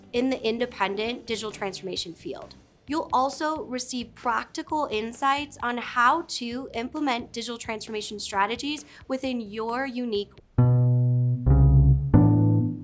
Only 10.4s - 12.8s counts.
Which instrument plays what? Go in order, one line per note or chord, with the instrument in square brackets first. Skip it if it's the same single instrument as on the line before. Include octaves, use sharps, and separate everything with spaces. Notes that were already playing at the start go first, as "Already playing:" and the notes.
[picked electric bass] B2
C2 C#3
A2 E3 B3 D4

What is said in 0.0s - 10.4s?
in the independent digital transformation field. You'll also receive practical insights on how to implement digital transformation strategies within your unique